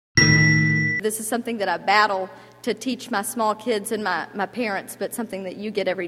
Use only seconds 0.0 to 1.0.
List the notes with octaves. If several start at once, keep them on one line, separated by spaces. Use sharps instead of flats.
A2 D#3 B6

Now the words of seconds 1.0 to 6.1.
This is something that I battle to teach my small kids and my, my parents, but something that you get every